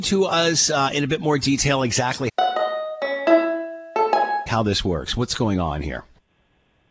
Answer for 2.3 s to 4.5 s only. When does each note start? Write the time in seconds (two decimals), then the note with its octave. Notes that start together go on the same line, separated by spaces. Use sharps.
2.38 F#5
2.56 D#5
3.02 C#4
3.27 E4
3.96 A4
4.13 G#5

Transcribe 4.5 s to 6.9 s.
how this works. What's going on here?